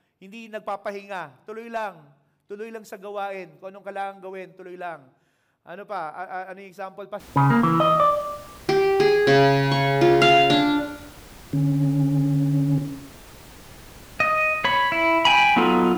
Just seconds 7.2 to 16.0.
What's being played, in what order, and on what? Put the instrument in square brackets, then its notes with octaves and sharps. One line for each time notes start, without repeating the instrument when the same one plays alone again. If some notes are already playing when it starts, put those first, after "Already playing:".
[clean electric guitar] C#3
A#3
E3
D#5
D5
[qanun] G4
G#4
C#3
C#6
F4
F5
D4
[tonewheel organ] D3 C#4
[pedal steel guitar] D#5
C#5 B5
E4
G5 G#5 B5
F#3 B3 D#4 F4 A4